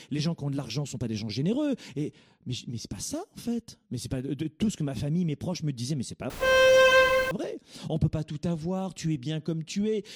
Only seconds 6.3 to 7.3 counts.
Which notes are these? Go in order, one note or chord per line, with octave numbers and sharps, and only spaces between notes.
C5